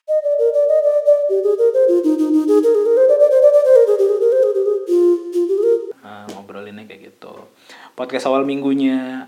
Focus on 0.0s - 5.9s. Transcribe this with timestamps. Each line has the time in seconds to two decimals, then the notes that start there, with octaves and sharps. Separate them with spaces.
0.08 D#5
0.23 D5
0.39 A#4
0.54 D5
0.68 D#5
0.83 D5
1.06 D5
1.29 G4
1.43 G#4
1.58 A#4
1.74 C5
1.88 F4
2.04 D#4
2.18 D#4
2.33 D#4
2.48 G#4
2.63 A#4
2.75 G#4
2.86 A#4
2.97 C5
3.09 D5
3.19 D5
3.31 C5
3.42 D5
3.53 D5
3.65 C5
3.76 A#4
3.87 G#4
3.99 G4
4.09 G#4
4.21 A#4
4.32 C5
4.43 G#4
4.54 G4
4.66 G#4
4.88 F4
5.33 F4
5.48 G4
5.58 G#4
5.63 A#4